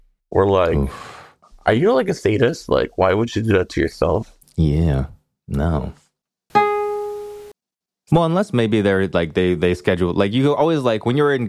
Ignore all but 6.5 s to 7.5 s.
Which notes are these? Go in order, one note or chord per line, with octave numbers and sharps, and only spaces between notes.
G#4